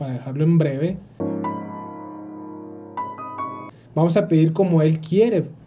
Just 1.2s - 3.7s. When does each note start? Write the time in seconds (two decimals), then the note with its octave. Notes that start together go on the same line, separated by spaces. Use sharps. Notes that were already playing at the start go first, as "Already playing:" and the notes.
Already playing: G#2 F3 A#3 C#4
1.44 B5
2.97 B5
3.18 D#6
3.38 C#6